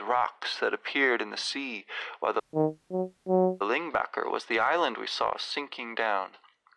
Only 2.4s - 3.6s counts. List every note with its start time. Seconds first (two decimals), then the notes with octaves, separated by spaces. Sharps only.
2.55 D#3
2.91 F#3
3.28 F#3